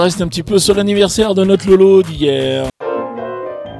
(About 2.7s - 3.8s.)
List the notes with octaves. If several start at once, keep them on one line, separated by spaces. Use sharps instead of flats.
C#4 F4 A4 A#4 C5 D5
A#2
F#4 B4 C5 E5
D#4 D5
A1 G7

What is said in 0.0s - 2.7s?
reste un petit peu sur l'anniversaire de notre Lolo d'hier,